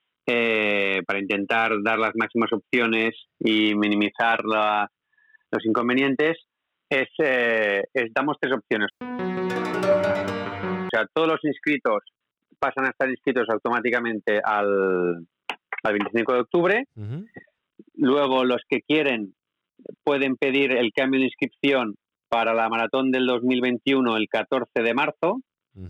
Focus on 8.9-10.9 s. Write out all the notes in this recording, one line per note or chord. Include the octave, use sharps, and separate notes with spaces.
B3
F#3
F#3
B3
A#3 D#4
A3
F#3 G#3
G3
G2
G#3
G2
A3
G2 A#3
G2
F#3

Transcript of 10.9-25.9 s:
O sea, todos los inscritos pasan a estar inscritos automáticamente al, al 25 de octubre. Luego, los que quieren pueden pedir el cambio de inscripción para la maratón del 2021 el 14 de marzo.